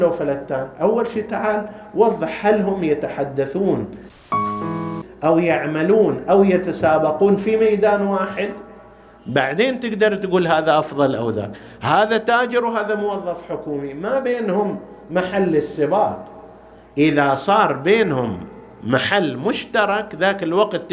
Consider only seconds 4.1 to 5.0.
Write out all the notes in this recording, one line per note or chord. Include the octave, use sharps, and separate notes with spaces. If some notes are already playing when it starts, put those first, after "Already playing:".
G#2 C#6
E3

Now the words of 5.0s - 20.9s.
أو يعملون أو يتسابقون في ميدان واحد؟ بعدين تقدر تقول هذا أفضل أو ذاك. هذا تاجر وهذا موظف حكومي. ما بينهم محل السباق إذا صار بينهم محل مشترك ذاك الوقت